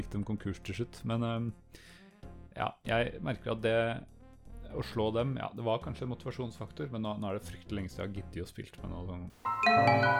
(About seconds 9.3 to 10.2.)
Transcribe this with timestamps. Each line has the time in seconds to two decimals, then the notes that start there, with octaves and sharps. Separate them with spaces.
9.45 A#5 C6 E6
9.63 G#3 A3 F5 D#7
9.76 A1 C3 D4
9.87 G#5
10.03 F5 B5 F#6 G7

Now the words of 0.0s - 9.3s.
gikk de konkurs til slutt. Men eh, ja, jeg merker at det å slå dem Ja, det var kanskje en motivasjonsfaktor, men nå, nå er det fryktelig lenge siden jeg har giddet å spille med noen.